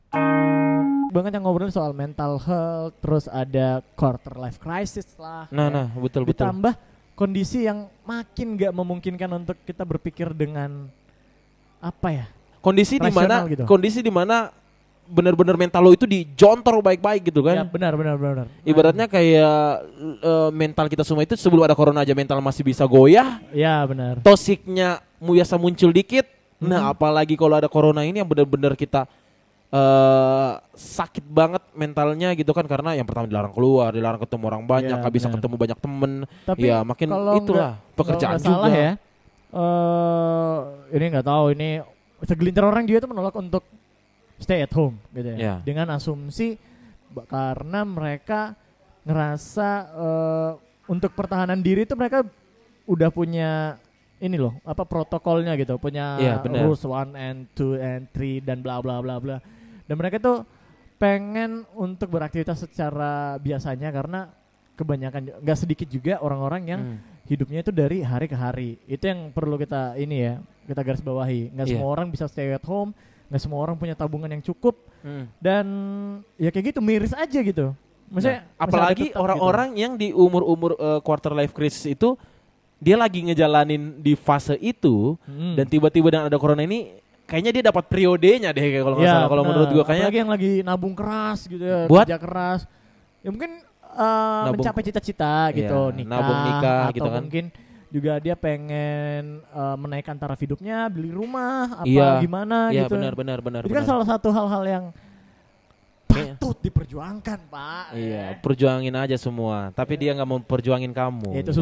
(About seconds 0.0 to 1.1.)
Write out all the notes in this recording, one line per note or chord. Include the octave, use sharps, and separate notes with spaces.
D#3 C#4 D#4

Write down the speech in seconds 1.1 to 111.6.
banget yang ngobrol soal mental health Terus ada quarter life crisis lah Nah, ya. nah, betul betul. Ditambah kondisi yang makin gak memungkinkan untuk kita berpikir dengan Apa ya Kondisi di mana gitu. kondisi di mana benar-benar mental lo itu dijontor baik-baik gitu Ya kan. benar benar benar Ibaratnya kayak eh, mental kita semua itu sebelum ada corona aja mental masih bisa goyah, Ya benar tosiknya biasa muncul dikit. Nah, Mhm. apalagi kalau ada corona ini yang benar-benar kita eh sakit banget mentalnya gitu kan karena yang pertama dilarang keluar, dilarang ketemu orang banyak, Iya, nggak bisa benar. ketemu banyak temen. Tapi ya makin kalau itulah nggak- pekerjaan kalau nggak juga. salah ya. eh ini nggak tahu ini segelintir orang juga itu menolak untuk stay at home gitu ya. Ya. Dengan asumsi karena mereka ngerasa eh, untuk pertahanan diri itu mereka udah punya ini loh apa protokolnya gitu punya Iya, benar. rules one and two and three dan bla bla bla bla dan mereka tuh pengen untuk beraktivitas secara biasanya karena kebanyakan nggak sedikit juga orang-orang yang Hmm. hidupnya itu dari hari ke hari. Itu yang perlu kita ini ya, kita garis bawahi. Nggak Iya. semua orang bisa stay at home, nggak semua orang punya tabungan yang cukup Hmm. dan ya kayak gitu miris aja gitu. Maksudnya Nah, apalagi tetap orang-orang yang di umur-umur eh, quarter life crisis itu dia lagi ngejalanin di fase itu gitu. Hmm. dan tiba-tiba dengan ada corona ini kayaknya dia dapat periodenya deh kayak kalau nggak Ya, salah kalau menurut gua kayaknya apalagi yang lagi nabung keras gitu ya, Buat? kerja keras. Ya mungkin uh, Nabung- mencapai cita-cita gitu, Iya, nikah, nabung nikah atau gitu kan. mungkin juga dia pengen eh, menaikkan taraf hidupnya, beli rumah apa Iya. gimana Iya gitu. benar benar benar. Itu kan benar. salah satu hal-hal yang Iya. patut diperjuangkan, Pak. Iya, perjuangin aja semua. Tapi dia nggak mau perjuangin kamu. Ya, itu gitu.